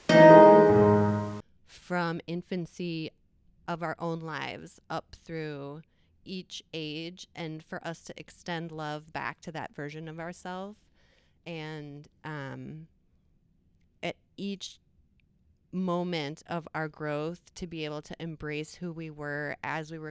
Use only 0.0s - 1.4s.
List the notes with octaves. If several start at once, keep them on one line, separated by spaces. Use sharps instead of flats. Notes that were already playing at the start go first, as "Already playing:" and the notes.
E3 D#4
G#3
G#3
G#2